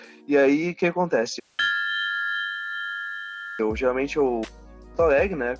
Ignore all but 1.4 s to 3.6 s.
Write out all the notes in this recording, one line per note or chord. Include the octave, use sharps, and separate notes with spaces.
F6 G#6 A6 G7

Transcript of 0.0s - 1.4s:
E aí, o que acontece?